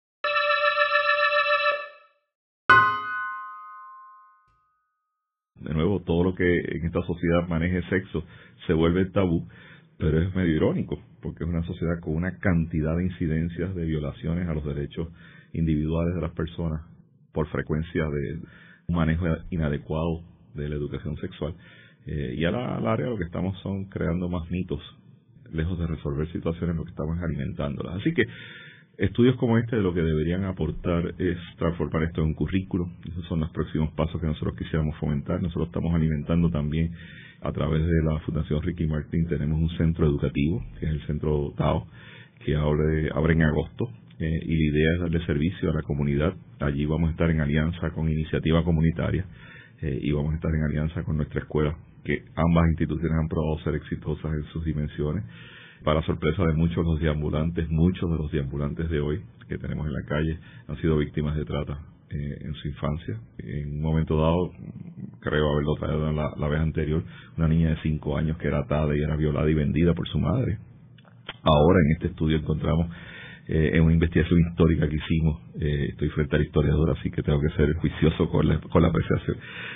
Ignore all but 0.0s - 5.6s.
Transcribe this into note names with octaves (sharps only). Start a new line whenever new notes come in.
D5 E6
C6 D#6 F#6 B6